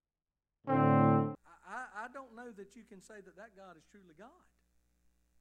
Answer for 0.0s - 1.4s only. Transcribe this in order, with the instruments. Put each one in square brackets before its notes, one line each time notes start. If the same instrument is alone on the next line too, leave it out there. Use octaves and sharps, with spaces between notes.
[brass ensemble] A2 D3 [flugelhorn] C4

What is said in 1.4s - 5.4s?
I, I don't know that you can say that that God is truly God.